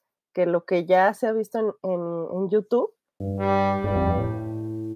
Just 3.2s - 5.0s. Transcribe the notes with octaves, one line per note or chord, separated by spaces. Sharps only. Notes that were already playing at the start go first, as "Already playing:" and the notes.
Already playing: G2
G3
G2 G3
F2
G2
A2